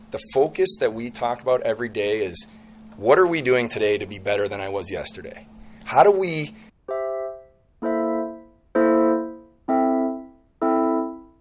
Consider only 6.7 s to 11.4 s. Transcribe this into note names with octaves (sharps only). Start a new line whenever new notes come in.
G4 C5 E5
A#3 E4 A4 C5 E5
A#3 E4 A4 C5 E5
C4 E4 A4 E5
C4 E4 A4 E5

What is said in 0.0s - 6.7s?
The focus that we talk about every day is what are we doing today to be better than I was yesterday? How do we